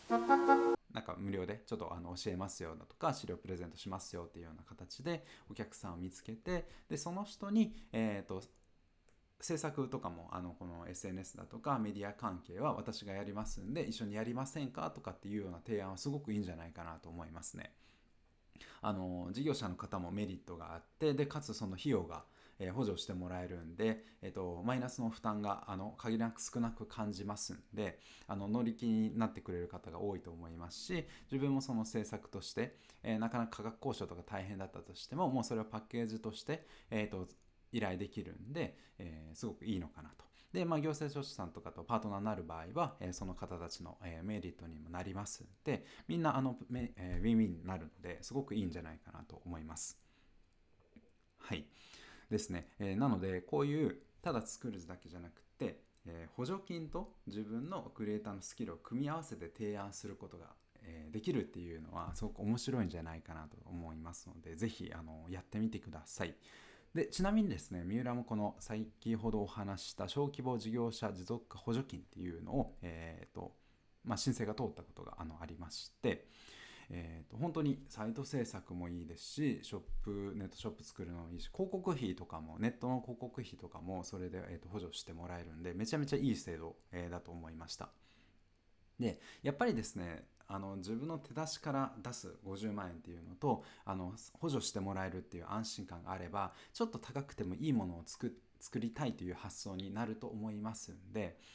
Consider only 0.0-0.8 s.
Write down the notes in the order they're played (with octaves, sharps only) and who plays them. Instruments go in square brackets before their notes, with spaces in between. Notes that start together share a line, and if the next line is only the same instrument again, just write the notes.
[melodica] A#3 [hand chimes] F4
[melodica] C#4 [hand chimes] F4
[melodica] C#4 [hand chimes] A#4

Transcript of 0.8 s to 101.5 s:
なんか無料でちょっとあの教えますよだとか資料プレゼントしますよっていうような形でお客さんを見つけてでその人に、えーと、制作とかもあのこの SNS だとかメディア関係は私がやりますんで一緒にやりませんかとかっていうような提案はすごくいいんじゃないかなと思いますね。あの事業者の方もメリットがあってでかつその費用が、え、補助してもらえるんで、えーと、マイナスの負担があの限りなく少なく感じますんであの乗り気になってくれる方が多いと思いますし自分もその政策として、えー、なかなか価格交渉とか大変だったとしてももうそれをパッケージとして、えーと依頼できるんで、えー、すごくいいのかなと。で、まあ、行政書士さんとかとパートナーになる場合は、えー、その方たちの、えー、メリットにもなりますで、みんなあの、えー、ウィンウィンになるので、すごくいいんじゃないかなと思います。はい。ですね。えー、なので、こういう、ただ作るだけじゃなくて、えー、補助金と自分のクリエイターのスキルを組み合わせて提案することが、え、できるっていうのはすごく面白いんじゃないかなと思いますので、ぜひあのやってみてください。でちなみにですね三浦もこの先ほどお話した小規模事業者持続化補助金っていうのを、えーとまあ、申請が通ったことがあのありまして、えーと、本当にサイト制作もいいですしショップネットショップ作るのもいいし広告費とかもネットの広告費とかもそれで、えーと、補助してもらえるんでめちゃめちゃいい制度、えー、だと思いました。でやっぱりですねあの自分の手出しから出す50万円っていうのとあの補助してもらえるっていう安心感があればちょっと高くてもいいものを作って作りたいという発想になると思いますんで